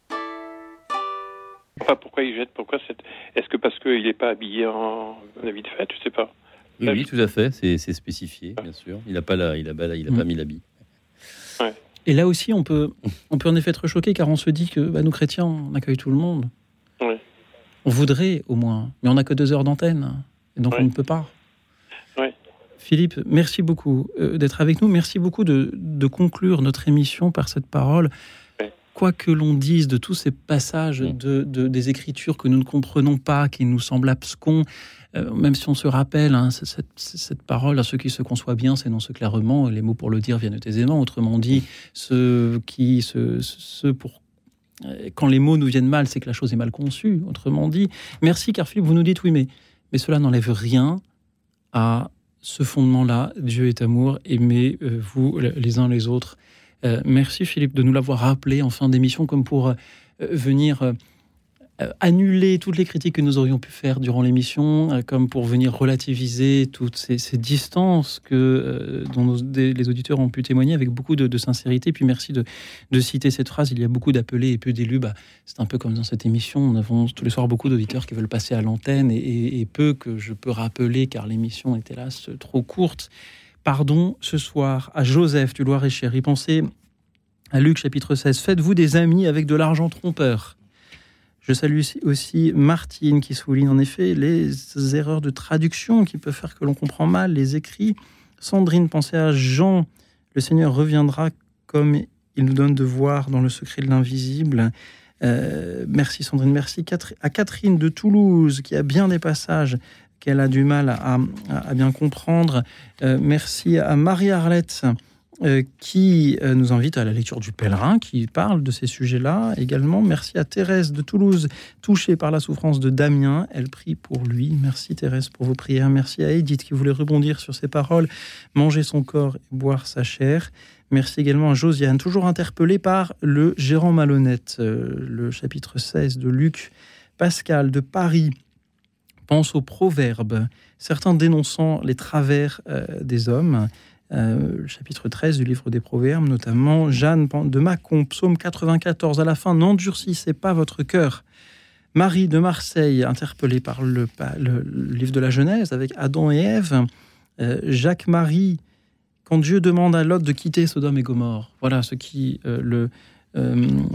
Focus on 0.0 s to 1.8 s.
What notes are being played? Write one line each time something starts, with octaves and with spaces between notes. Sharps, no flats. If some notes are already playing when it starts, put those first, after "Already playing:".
E4 A4 D5 E5
G4 B4 D5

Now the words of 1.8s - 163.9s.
Pas pourquoi il jette, pourquoi cette... Est-ce que parce qu'il n'est pas habillé en, en habit de fête Je sais pas. Oui, oui, tout à fait, c'est c'est spécifié, bien sûr. Il n'a pas, la, il a, il a Mm. pas mis l'habit. Et là aussi, on peut, on peut en effet être choqué, car on se dit que bah, nous chrétiens, on accueille tout le monde. Oui. On voudrait au moins, mais on n'a que deux heures d'antenne, et donc on ne peut pas. Oui. Philippe, merci beaucoup euh, d'être avec nous. Merci beaucoup de, de conclure notre émission par cette parole. Quoi que l'on dise de tous ces passages de, de- des Écritures que nous ne comprenons pas, qui nous semblent abscons, euh, même si on se rappelle hein, cette, parole, à ceux qui se conçoivent bien, s'énonce clairement, les mots pour le dire viennent aisément. Autrement dit, ceux qui, ceux, ceux pour euh, quand les mots nous viennent mal, c'est que la chose est mal conçue. Autrement dit, merci car Philippe, vous nous dites oui, mais, mais cela n'enlève rien à ce fondement-là. Dieu est amour, aimez-vous les uns les autres. Euh, merci Philippe de nous l'avoir rappelé en fin d'émission, comme pour euh, venir euh, euh, annuler toutes les critiques que nous aurions pu faire durant l'émission, euh, comme pour venir relativiser toutes ces, ces distances que, euh, dont les auditeurs ont pu témoigner avec beaucoup de, sincérité. Puis merci de, citer cette phrase, il y a beaucoup d'appelés et peu d'élus. Bah, c'est un peu comme dans cette émission, nous avons tous les soirs beaucoup d'auditeurs qui veulent passer à l'antenne et, et- peu que je peux rappeler car l'émission est hélas trop courte. Pardon ce soir à Joseph du Loir-et-Cher. Il pensait à Luc chapitre 16. Faites-vous des amis avec de l'argent trompeur. Je salue aussi- Martine qui souligne en effet les erreurs de traduction qui peuvent faire que l'on comprend mal les écrits. Sandrine pensait à Jean. Le Seigneur reviendra comme il nous donne de voir dans le secret de l'invisible. Euh, merci Sandrine, merci à Catherine de Toulouse qui a bien des passages qu'elle a du mal à, bien comprendre. Euh, merci à Marie-Arlette qui euh, nous invite à la lecture du pèlerin, qui parle de ces sujets-là également. Merci à Thérèse de Toulouse, touchée par la souffrance de Damien. Elle prie pour lui. Merci Thérèse pour vos prières. Merci à Edith qui voulait rebondir sur ces paroles, manger son corps et boire sa chair. Merci également à Josiane, toujours interpellée par le gérant malhonnête, euh, le chapitre 16 de Luc. Pascal de Paris pense aux proverbes, certains dénonçant les travers euh, des hommes. Euh, chapitre 13 du livre des Proverbes, notamment Jeanne de Mâcon, psaume 94, à la fin, n'endurcissez pas votre cœur. Marie de Marseille, interpellée par le, pa- le- le livre de la Genèse avec Adam et Ève. Euh, Jacques-Marie, quand Dieu demande à Lot de quitter Sodome et Gomorre, voilà ce qui euh, le, euh,